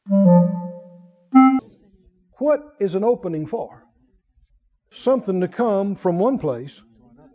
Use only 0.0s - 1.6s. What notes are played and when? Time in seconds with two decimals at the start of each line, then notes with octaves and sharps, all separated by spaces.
0.08 G3
0.25 F3
1.34 C4